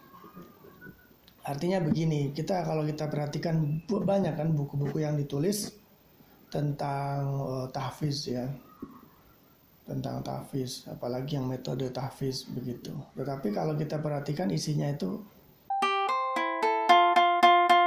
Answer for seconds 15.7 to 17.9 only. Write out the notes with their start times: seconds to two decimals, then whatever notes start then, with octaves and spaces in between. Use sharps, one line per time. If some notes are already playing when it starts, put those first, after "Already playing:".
Already playing: G5
15.82 G4
16.09 C5
16.36 E4
16.62 A4
16.89 F4
17.16 F4
17.43 F4
17.69 F4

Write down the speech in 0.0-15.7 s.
Artinya begini, kita kalau kita perhatikan banyak kan buku-buku yang ditulis tentang uh, tahfiz ya tentang tahfiz, apalagi yang metode tahfiz begitu. Tetapi kalau kita perhatikan isinya itu